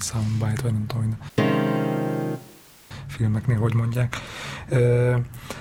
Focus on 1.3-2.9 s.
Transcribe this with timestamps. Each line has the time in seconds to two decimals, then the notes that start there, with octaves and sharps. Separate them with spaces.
1.38 C3 D#3 F3 G#3 C#4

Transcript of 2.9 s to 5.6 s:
filmeknél hogy mondják. Uh,